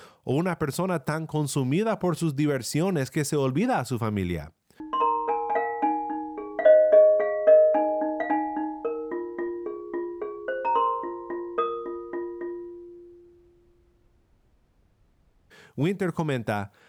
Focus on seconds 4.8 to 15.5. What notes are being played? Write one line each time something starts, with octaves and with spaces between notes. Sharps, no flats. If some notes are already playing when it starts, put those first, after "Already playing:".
Already playing: D#4
C6
A#4 A#5
A#4 G#5
G#5
A#4 F5
D#4 G#5
D#4
G#4
F5
C5 D#5
G#4 D#5
G#4 F5
A#4 D#5
D#4 G#5
D#4
F5
D#4 G#5
D#4
A#4
F4
F4
G#4
F4
G#4
C5
A#5
A#4 C6
F4
F4
A#4 D#6
F4
F4
F4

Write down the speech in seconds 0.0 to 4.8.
o una persona tan consumida por sus diversiones que se olvida a su familia.